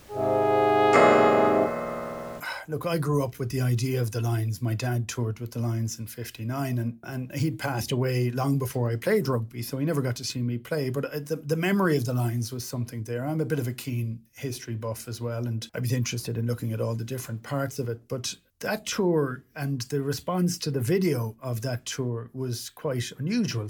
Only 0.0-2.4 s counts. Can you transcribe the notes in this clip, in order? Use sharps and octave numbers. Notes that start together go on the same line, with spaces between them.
G#2 C3 G#4
B1 E2 A#3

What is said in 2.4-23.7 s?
look, I grew up with the idea of the Lions. My dad toured with the Lions in '59, and, and he'd passed away long before I played rugby, so he never got to see me play. But uh, the, the memory of the Lions was something there. I'm a bit of a keen history buff as well, and I was interested in looking at all the different parts of it. But that tour and the response to the video of that tour was quite unusual.